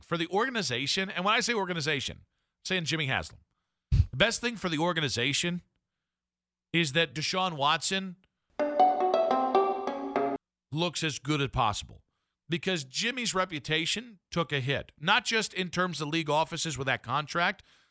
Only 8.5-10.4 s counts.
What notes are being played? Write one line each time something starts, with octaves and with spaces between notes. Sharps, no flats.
D4
F#5
F#4
E5
C4
G4
C#4
C#3